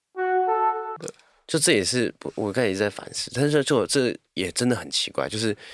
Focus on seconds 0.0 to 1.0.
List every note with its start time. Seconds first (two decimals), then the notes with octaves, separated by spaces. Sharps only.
0.17 F#4
0.48 A4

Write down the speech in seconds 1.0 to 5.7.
的。就这也是我刚才一直在反思，但是就这也真的很奇怪，就是